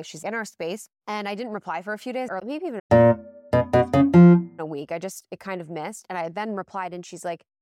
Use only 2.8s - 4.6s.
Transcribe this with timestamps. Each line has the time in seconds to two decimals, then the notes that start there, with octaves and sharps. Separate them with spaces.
2.91 A#2
3.53 B2
3.73 B2
3.93 C#3
4.14 F3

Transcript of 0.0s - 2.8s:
She's in our space and I didn't reply for a few days or maybe even